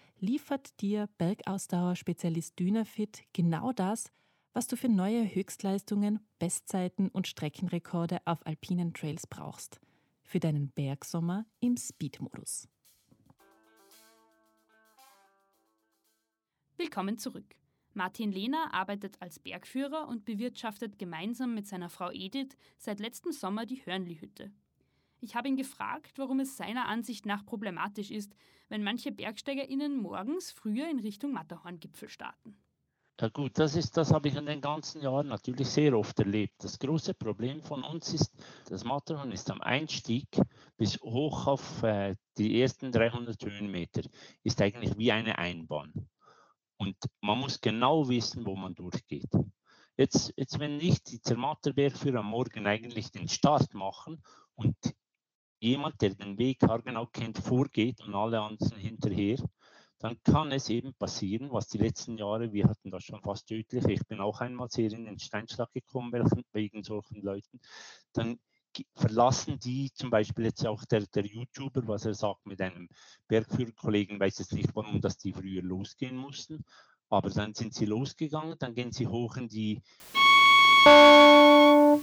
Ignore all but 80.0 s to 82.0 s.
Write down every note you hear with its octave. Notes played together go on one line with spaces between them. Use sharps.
C#6
D4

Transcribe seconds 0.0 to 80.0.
liefert dir Bergausdauerspezialist Dynafit genau das, was du für neue Höchstleistungen, Bestzeiten und Streckenrekorde auf alpinen Trails brauchst. Für deinen Bergsommer im Speed-Modus. Willkommen zurück. Martin Lehner arbeitet als Bergführer und bewirtschaftet gemeinsam mit seiner Frau Edith seit letztem Sommer die Hörnli-Hütte. Ich habe ihn gefragt, warum es seiner Ansicht nach problematisch ist, wenn manche BergsteigerInnen morgens früher in Richtung Matterhorngipfel starten. Ja gut, das ist, das habe ich in den ganzen Jahren natürlich sehr oft erlebt. Das große Problem von uns ist, das Matterhorn ist am Einstieg bis hoch auf äh, die ersten 300 Höhenmeter, ist eigentlich wie eine Einbahn. Und man muss genau wissen, wo man durchgeht. Jetzt, jetzt wenn ich die Zermatterbergführer am Morgen eigentlich den Start machen und jemand, der den Weg haargenau kennt, vorgeht und alle anderen hinterher, dann kann es eben passieren, was die letzten Jahre, wir hatten das schon fast tödlich, ich bin auch einmal sehr in den Steinschlag gekommen wegen solchen Leuten, dann verlassen die zum Beispiel jetzt auch der, der YouTuber, was er sagt mit einem Bergführerkollegen, weiß jetzt nicht, warum, dass die früher losgehen mussten, aber dann sind sie losgegangen, dann gehen sie hoch in die,